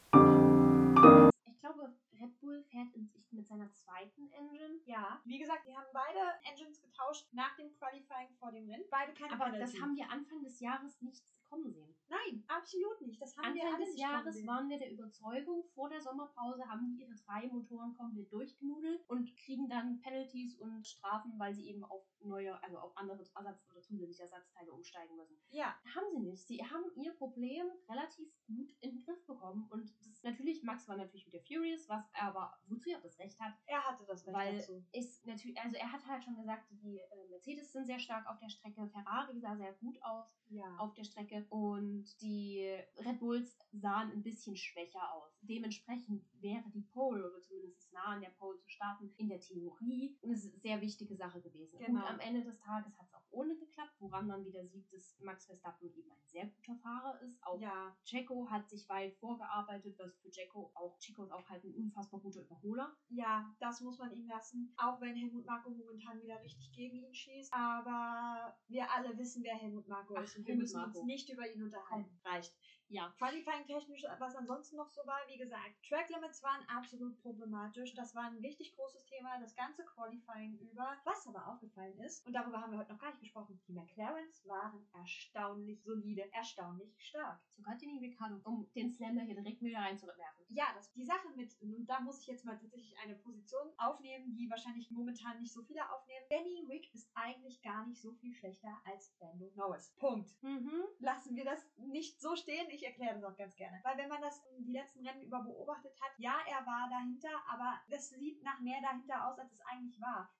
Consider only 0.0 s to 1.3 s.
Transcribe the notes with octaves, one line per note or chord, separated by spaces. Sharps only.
F2 D3 G3 C4 D6
D6
F2 D#3 A#3 D4 D#6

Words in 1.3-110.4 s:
Ich glaube, Red Bull fährt in sich mit seiner zweiten Engine. Ja, wie gesagt, die haben beide Engines getauscht nach dem Qualifying vor dem Rennen. Beide keine Aber Penalty. das haben wir Anfang des Jahres nicht kommen sehen. Nein, absolut nicht. Das haben wir Anfang alle des nicht kommen Jahres waren wir der Überzeugung, vor der Sommerpause haben die ihre drei Motoren komplett durchgenudelt und kriegen dann Penalties und Strafen, weil sie eben auf neue, also auf andere Ersatz- oder zusätzliche Ersatzteile umsteigen müssen. Ja, Haben sie nicht. Sie haben ihr Problem relativ gut in den Griff bekommen. Und das natürlich, Max war natürlich wieder furious, was er aber, wozu er das Recht hat, er hatte das Recht weil dazu. ist natürlich, also er hat halt schon gesagt, die äh, Mercedes sind sehr stark auf der Strecke, Ferrari sah sehr gut aus Ja. auf der Strecke und die Red Bulls sahen ein bisschen schwächer aus. Dementsprechend wäre die Pole oder zumindest nah an der Pole zu starten in der Theorie eine sehr wichtige Sache gewesen. Genau. Und am Ende des Tages hat es auch ohne geklappt, woran man wieder sieht, dass Max Verstappen eben ein sehr guter Fahrer ist. Auch ja, Checo hat sich weit vorgearbeitet, was für Checo auch, Checo ist auch halt ein unfassbar guter Überholer. ja, das muss man ihm lassen. Auch wenn Helmut Marko momentan wieder richtig gegen ihn schießt. Aber wir alle wissen, wer Helmut Marko Ach, ist. Und wir Helmut müssen Marko. uns nicht über ihn unterhalten. Reicht. Ja. Qualifying technisch, was ansonsten noch so war, wie gesagt, Track Limits waren absolut problematisch. Das war ein richtig großes Thema, das ganze Qualifying über. Was aber aufgefallen ist, und darüber haben wir heute noch gar nicht gesprochen, die McLarens waren erstaunlich solide, erstaunlich stark. Sogar Danny Ricciardo, um den Slender hier direkt wieder reinzuwerfen. Ja, das, die Sache mit, und da muss ich jetzt mal tatsächlich eine Position aufnehmen, die wahrscheinlich momentan nicht so viele aufnehmen. Danny Rick ist eigentlich gar nicht so viel schlechter als Lando Norris. Punkt. Mhm. lassen wir das nicht so stehen. Ich erkläre das auch ganz gerne. Weil wenn man das die letzten Rennen über beobachtet hat, ja, er war dahinter, aber das sieht nach mehr dahinter aus, als es eigentlich war.